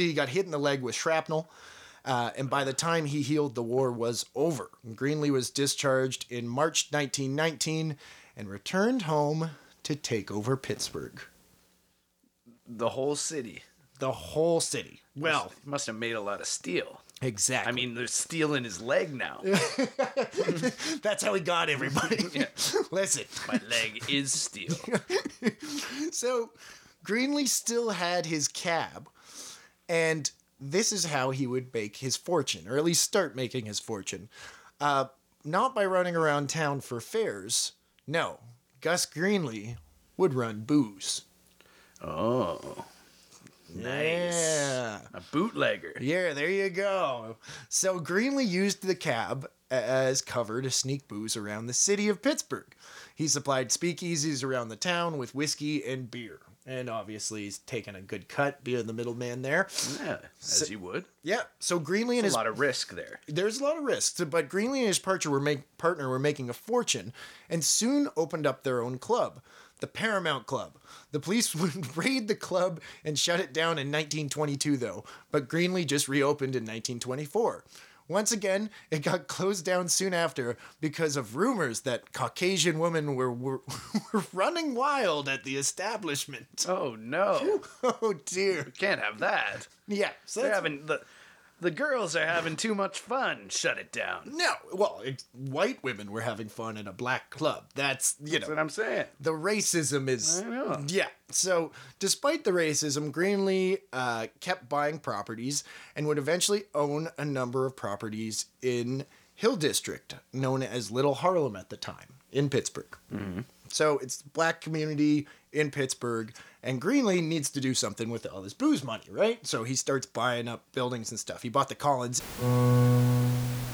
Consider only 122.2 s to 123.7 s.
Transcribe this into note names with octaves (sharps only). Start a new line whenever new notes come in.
B2